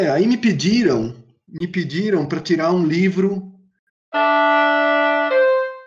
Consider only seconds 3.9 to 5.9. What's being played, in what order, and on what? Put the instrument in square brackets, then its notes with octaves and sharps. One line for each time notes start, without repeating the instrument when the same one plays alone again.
[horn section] D4 E5
C5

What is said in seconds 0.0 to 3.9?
É, aí me pediram, me pediram para tirar um livro